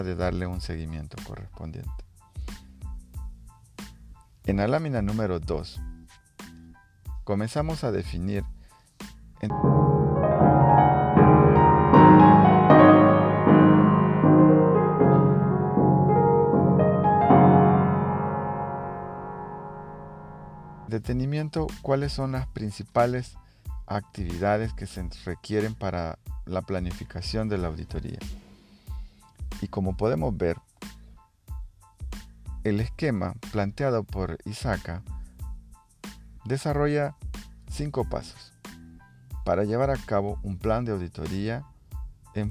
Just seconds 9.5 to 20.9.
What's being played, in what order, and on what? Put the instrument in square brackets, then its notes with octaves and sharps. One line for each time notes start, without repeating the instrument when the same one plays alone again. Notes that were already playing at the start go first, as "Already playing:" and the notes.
Already playing: [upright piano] F1 D#2 C#3 G#3 G#5
F1 D#2 C#3 G#3
C#5
D#5
F5
F1 D#2 C#3 G#3 F#5
A#5
G#5
F#5
F1 D#2 C#3 G#3
A#5
G#1 G#2 D#3 F#3 A#5
G#5
F#5
G#1 G#2 D#3 F#3 D#5
C#5
D#5
G#1 G#2 D#3 F#3
G#1 G#2 D#3 F#3
C5
A#4
G#4
G#1 F#2 C#3 G#3 G#4
F#4
G#1 F#2 C#3 G#3
G#4
A#4
G#1 F#2 C#3 G#3 A#4
D#5
G#5
F5
G#1 F#2 C#3 G#3 F#5